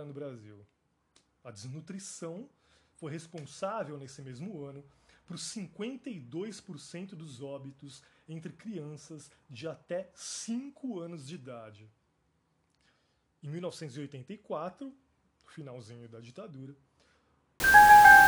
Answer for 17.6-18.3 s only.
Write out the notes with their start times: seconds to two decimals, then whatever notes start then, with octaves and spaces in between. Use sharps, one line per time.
17.64 G6
17.74 G#5 G#6
17.89 G#5 G#6
18.05 G5 G6